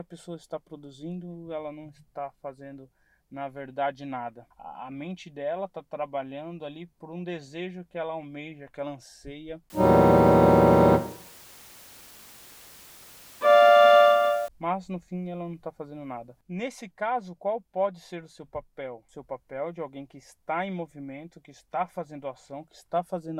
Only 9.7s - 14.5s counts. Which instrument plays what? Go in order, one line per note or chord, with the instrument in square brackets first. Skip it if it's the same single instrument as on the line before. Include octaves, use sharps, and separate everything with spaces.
[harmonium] E2 A#2 F#3 G3 D#4
[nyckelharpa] D5 F5